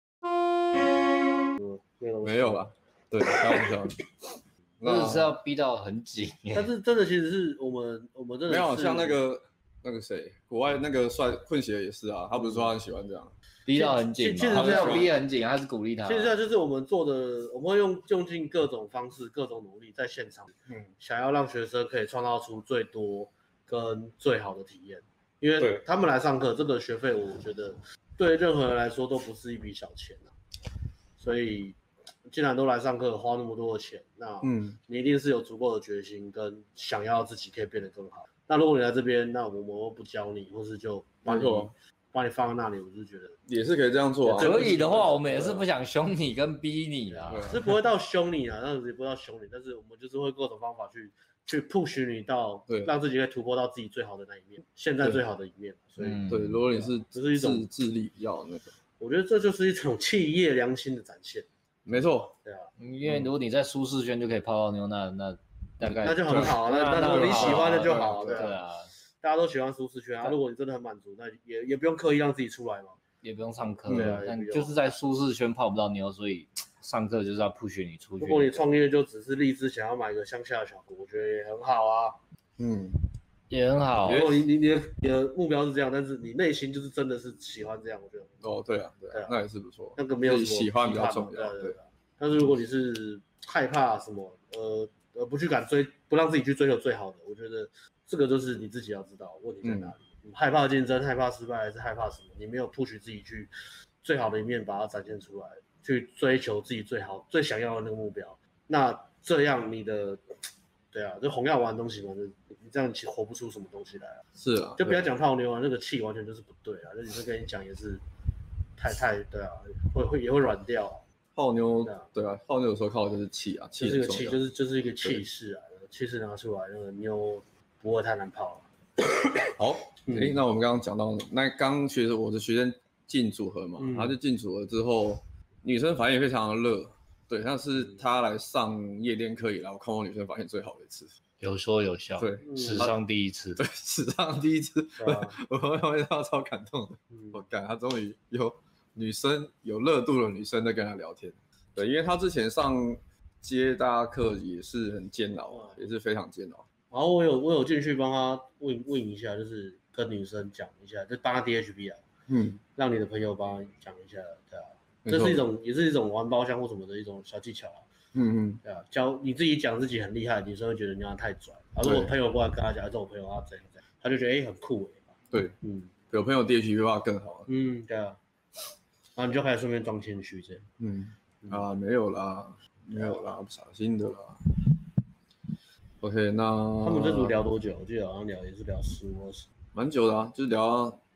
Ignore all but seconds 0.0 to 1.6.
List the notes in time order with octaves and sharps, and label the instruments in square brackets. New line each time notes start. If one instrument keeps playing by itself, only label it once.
[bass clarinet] F4
[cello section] C#4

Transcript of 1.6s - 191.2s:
没有啊，对，开玩笑，那是要逼到很紧。但是真的，其实是我们我们真的没有像那个那个谁，国外那个帅混血也是啊，他不是说他很喜欢这样。逼到很紧，其实这样逼很紧，他是鼓励他。其实这就是我们做的，我们会用用尽各种方式、各种努力，在现场，嗯，想要让学生可以创造出最多跟最好的体验。因为他们来上课，这个学费我觉得对任何人来说都不是一笔小钱啊。所以既然都来上课，花那么多的钱，那嗯，你一定是有足够的决心跟想要自己可以变得更好。那如果你来这边，那我们不教你，或是就把你。把你放在那里，我就觉得也是可以这样做啊。可以的话，我们也是不想凶你跟逼你啦，是不会到凶你啊，那也不会到凶你，但是我们就是会各种方法去 去 push 你到，对，让自己可以突破到自己最好的那一面，现在最好的一面。所以，对，如果你是这是一种智力比较那个，我觉得这就是一种企业良心的展现。没错，对啊，因为如果你在舒适圈就可以泡泡妞，那那大概那就很好，那那如果你喜欢的就好，对啊。大家都喜欢舒适圈啊，如果你真的很满足，那也也不用刻意让自己出来嘛，也不用上课，对啊，但就是在舒适圈泡不到妞，所以 上课就是要 push 你出去。如果你创业就只是立志想要买一个乡下的小屋，我觉得也很好啊，嗯，也很好。如果你你你的你的目标是这样，但是你内心就是真的是喜欢这样，我觉得哦，对啊，对啊，那也是不错。那个没有喜欢比较重要，对啊。但是如果你是害怕什么，呃呃，不去敢追，不让自己去追求最好的，我觉得。这个就是你自己要知道问题在哪里。你害怕竞争，害怕失败，还是害怕什么？你没有 push 自己去 最好的一面把它展现出来，去追求自己最好、最想要的那个目标。那这样你的，对啊，就红药丸东西嘛，就你这样其实活不出什么东西来啊。是啊，就不要讲泡妞啊，那个气完全就是不对啊。那女生跟你讲也是太太对啊，会会也会软掉啊。泡妞对啊，泡妞有时候靠的就是气啊，气是个气，就是就是一个气势啊，气势拿出来那个妞。不会太难泡了。好，哎，那我们刚刚讲到，那刚学我的学生进组合嘛，然后就进组合之后，女生反应非常的热，对，那是他来上夜店课以来，我看过女生反应最好的一次，有说有笑，对，史上第一次，对，史上第一次，我我我超超感动的，我感他终于有女生有热度的女生在跟他聊天，对，因为他之前上接搭课也是很煎熬啊，也是非常煎熬。然后我有我有进去帮他问问一下，就是跟女生讲一下，就帮他 DHB 啊，嗯，让你的朋友帮他讲一下，对啊，这是一种也是一种玩包厢或什么的一种小技巧啊，嗯嗯，对啊，教你自己讲自己很厉害，女生会觉得你让他太拽，然后如果朋友过来跟他讲，这种朋友他怎样怎样，他就觉得哎很酷哎，对，嗯，有朋友 DHB 的话更好，嗯，对啊，然后你就开始顺便装谦虚这样，嗯啊没有啦，没有啦，不小心的啦。OK，那 他们这组聊多久？我记得好像聊也是聊十五二十，蛮久的啊，就是聊